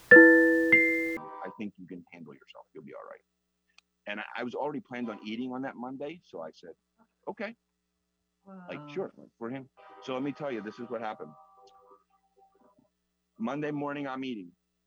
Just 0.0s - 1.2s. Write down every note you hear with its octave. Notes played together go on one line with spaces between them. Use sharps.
E4 B4 A6
C7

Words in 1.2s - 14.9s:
I think you can handle yourself. You'll be all right." And I, I was already planned on eating on that Monday, so I said, "Okay." like sure for him so let me tell you this is what happened monday morning i'm eating.